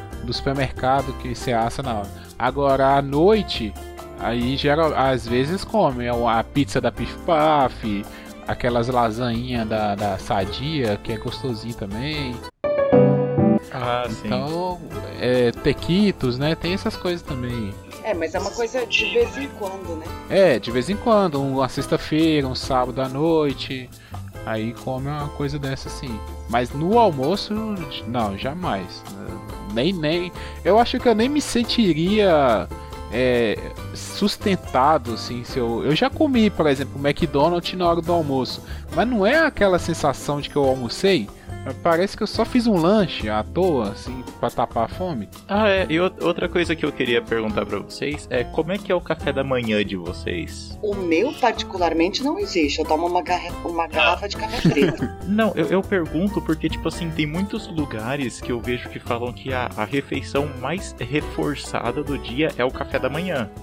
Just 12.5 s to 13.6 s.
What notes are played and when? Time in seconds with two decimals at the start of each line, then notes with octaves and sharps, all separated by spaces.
12.64 D5
12.78 C#5
12.92 C#3 G3 B3 B4
13.37 A2 G3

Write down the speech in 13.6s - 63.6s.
Ah, sim. Então, é, tequitos, né? Tem essas coisas também. É, mas é uma coisa de vez em quando, né? É, de vez em quando, uma sexta-feira, um sábado à noite. Aí come uma coisa dessa assim. Mas no almoço, não, jamais. Nem, nem. Eu acho que eu nem me sentiria é, sustentado, assim, se eu, eu já comi, por exemplo, McDonald's na hora do almoço, mas não é aquela sensação de que eu almocei, Parece que eu só fiz um lanche à toa, assim, pra tapar a fome. Ah, é. E outra coisa que eu queria perguntar para vocês é como é que é o café da manhã de vocês? O meu, particularmente, não existe. Eu tomo uma, garra uma garrafa de café preto. não, eu, eu, pergunto porque, tipo assim, tem muitos lugares que eu vejo que falam que a, a refeição mais reforçada do dia é o café da manhã.